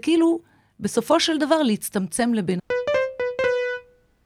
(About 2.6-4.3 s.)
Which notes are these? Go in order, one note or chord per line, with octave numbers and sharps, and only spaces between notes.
B4
D5
C5
B4
C5
B4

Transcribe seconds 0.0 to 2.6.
כאילו בסופו של דבר להצטמצם לבן